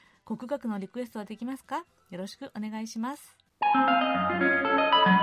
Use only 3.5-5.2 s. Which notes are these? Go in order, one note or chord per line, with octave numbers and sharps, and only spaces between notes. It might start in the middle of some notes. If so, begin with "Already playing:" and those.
G#5
C4
F5
D#5
F#2
F4
C#4
A4
D#5
B5
F#3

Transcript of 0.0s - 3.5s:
国学のリクエストはできますか？よろしくお願いします。